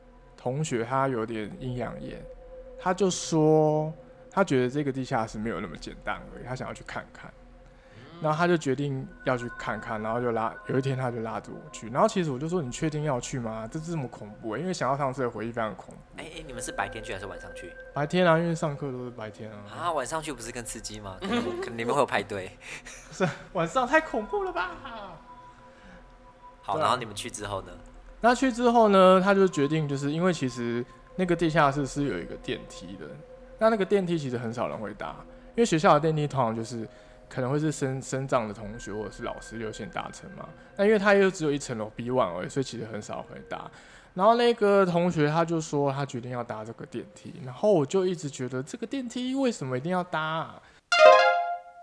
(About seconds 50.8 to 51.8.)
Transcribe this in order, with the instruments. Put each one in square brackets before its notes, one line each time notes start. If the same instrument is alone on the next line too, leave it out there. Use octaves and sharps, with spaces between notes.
[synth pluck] F5
D#5
C5
G#5
F5